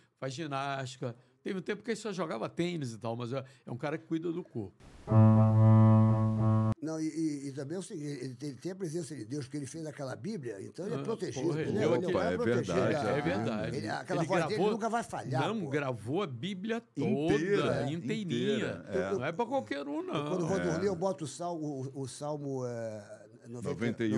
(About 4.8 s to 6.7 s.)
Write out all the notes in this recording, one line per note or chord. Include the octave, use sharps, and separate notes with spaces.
A2
A2
A2